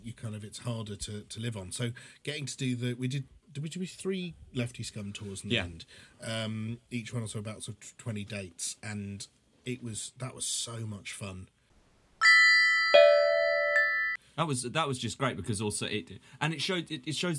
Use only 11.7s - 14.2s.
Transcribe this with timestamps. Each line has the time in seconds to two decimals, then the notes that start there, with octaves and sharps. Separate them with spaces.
12.21 E6 A6 B6
12.94 D5 E5
13.76 A6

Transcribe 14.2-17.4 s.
That was that was just great because also it and it showed it, it shows